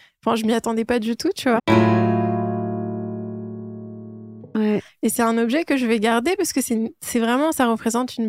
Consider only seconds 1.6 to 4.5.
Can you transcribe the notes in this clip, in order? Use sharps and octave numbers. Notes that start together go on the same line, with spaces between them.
A2 F#3 G#3 E4 F4